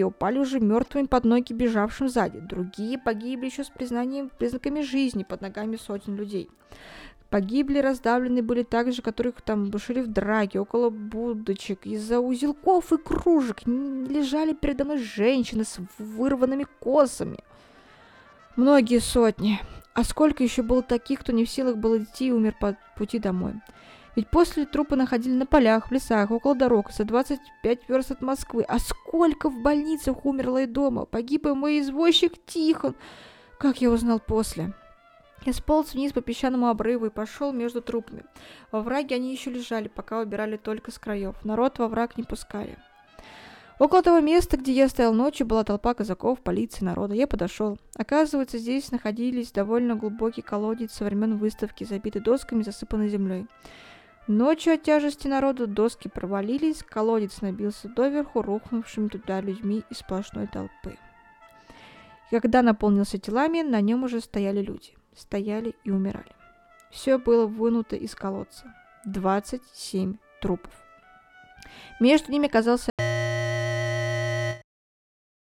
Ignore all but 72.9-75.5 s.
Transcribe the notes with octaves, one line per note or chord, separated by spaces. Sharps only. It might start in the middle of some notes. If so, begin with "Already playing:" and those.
A#2 D#5 B6